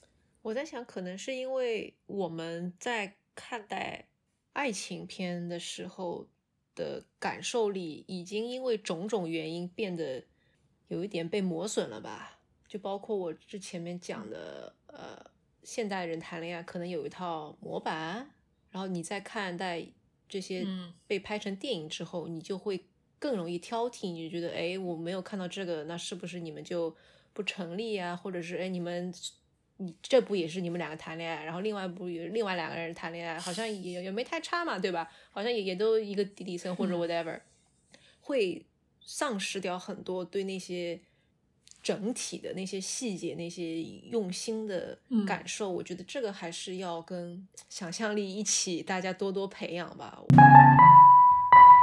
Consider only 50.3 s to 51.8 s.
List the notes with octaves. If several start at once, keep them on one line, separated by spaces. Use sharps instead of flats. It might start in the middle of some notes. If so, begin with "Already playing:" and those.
Already playing: C#3 E3 B3
G#5
A5
B5
B5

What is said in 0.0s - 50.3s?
我在想，可能是因为我们在看待爱情片的时候。的感受力已经因为种种原因变得有一点被磨损了吧？就包括我之前面讲的，呃，现代人谈恋爱可能有一套模板，然后你在看待这些被拍成电影之后，你就会更容易挑剔，你就觉得，哎，我没有看到这个，那是不是你们就不成立啊？或者是，哎，你们。你这部也是你们两个谈恋爱，然后另外一部有另外两个人谈恋爱，好像也也没太差嘛，对吧？好像也也都一个底底层或者 whatever，会丧失掉很多对那些整体的那些细节、那些用心的感受。我觉得这个还是要跟想象力一起，大家多多培养吧。